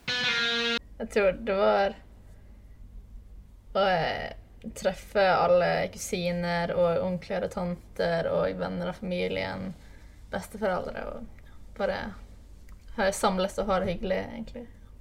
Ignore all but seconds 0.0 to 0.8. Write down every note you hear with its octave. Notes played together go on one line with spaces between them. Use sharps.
B3
B3
A#3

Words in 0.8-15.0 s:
Jeg tror det var å uh, treffe alle kusiner og onkler og tanter og venner av familien. Besteforeldre. Og bare samles og ha det hyggelig, egentlig.